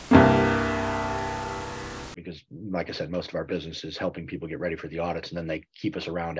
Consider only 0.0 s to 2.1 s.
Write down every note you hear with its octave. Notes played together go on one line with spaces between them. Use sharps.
C2 G2 A#3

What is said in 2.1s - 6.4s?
because like i said most of our business is helping people get ready for the audits and then they keep us around